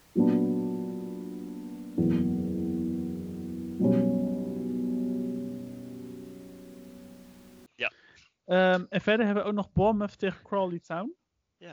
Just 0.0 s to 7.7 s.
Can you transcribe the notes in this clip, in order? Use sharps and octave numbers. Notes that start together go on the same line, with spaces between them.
A#2 F#3 B3 D4
F#1 E2 B2
B1 B2 G3 C#4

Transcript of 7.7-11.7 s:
Ja. Um, en verder hebben we ook nog Bournemouth tegen Crawley Town. Ja.